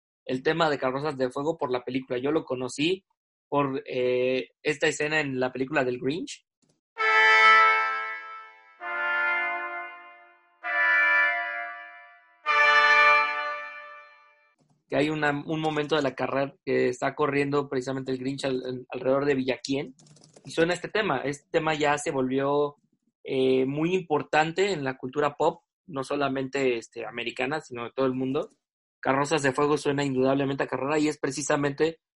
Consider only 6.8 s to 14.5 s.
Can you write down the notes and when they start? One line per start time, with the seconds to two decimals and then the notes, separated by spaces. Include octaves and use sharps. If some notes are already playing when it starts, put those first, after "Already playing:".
6.99 C4 E4 A4
8.81 B3 D4 F4
10.63 E4 B4 D5 F5
12.46 B3 D4 A4 D5